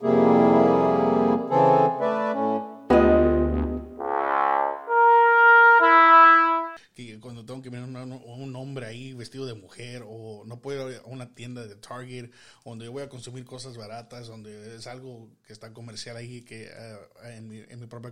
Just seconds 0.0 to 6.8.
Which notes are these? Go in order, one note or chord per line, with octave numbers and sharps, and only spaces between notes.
F2 C3 G3 A#3 E4 G#4
C#3 E3 C4 G#4 A4
A3 B4 D5 E5
A2 C#4
D2 G#3 B3 F4 G4 D#5
C#2
A#4
E4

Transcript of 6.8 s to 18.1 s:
que cuando tengo que mirar un hombre ahí vestido de mujer o no puedo ir a una tienda de Target donde yo voy a consumir cosas baratas, donde es algo que está comercial ahí que eh, en, mi, en, mi, propia